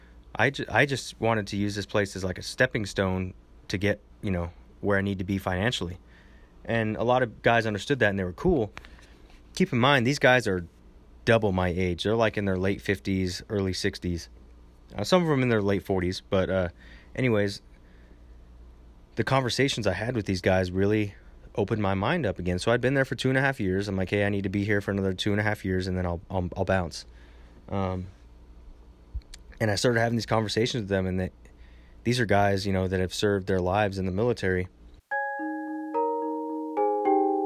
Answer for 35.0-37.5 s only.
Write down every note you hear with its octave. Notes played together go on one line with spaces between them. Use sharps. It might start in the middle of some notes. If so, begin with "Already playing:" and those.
C#5 G#5 G#6
D#4
D#4
A#4 C#5 A#5
D#4
D#4
G#4 C5 G#5
D#4 G4 G5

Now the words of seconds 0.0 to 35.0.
I, ju- I just wanted to use this place as like a stepping stone to get you know where I need to be financially. And a lot of guys understood that and they were cool. Keep in mind, these guys are double my age. They're like in their late 50s, early 60s. Uh, some of them in their late 40s. But, uh, anyways, the conversations I had with these guys really opened my mind up again. So I'd been there for two and a half years. I'm like, hey, I need to be here for another two and a half years and then I'll, I'll, I'll bounce. Um, and I started having these conversations with them, and they, these are guys, you know, that have served their lives in the military